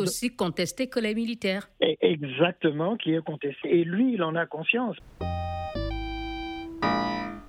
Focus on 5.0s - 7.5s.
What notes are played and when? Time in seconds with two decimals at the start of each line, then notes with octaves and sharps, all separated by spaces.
5.21 F2 D#5 G5
5.75 G#1 E4 D5
5.91 G5
6.82 A#1 G#3 B5